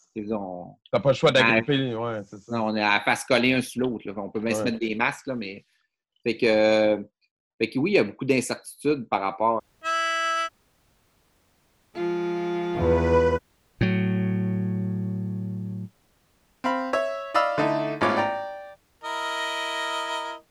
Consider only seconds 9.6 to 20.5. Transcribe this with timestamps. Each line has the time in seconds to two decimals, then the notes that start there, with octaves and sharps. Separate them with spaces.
9.84 E4
11.95 F3 G#3 F4
12.76 E2 B4
13.81 A2 F#3
16.64 C4 F5 B5
16.93 C#5 E5
17.34 D5 D#5 F5 B5 E6
17.58 D3 A3 D#4 E4
18.01 A1 G#2 B3 F4 C#5 D6
18.17 D5 G5 A#5
19.04 E4 A#4 D#5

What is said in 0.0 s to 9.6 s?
on, T'as pas le choix d'agripper. Ouais, c'est ça. non, on est à face collée un sur l'autre. On peut bien se mettre des masques, là, mais. Fait que, fait que oui, il y a beaucoup d'incertitudes par rapport